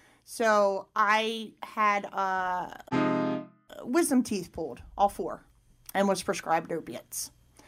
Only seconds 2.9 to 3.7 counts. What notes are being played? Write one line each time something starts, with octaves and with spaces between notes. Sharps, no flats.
C3 F3 G#3 D#4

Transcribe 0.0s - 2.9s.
So I had uh,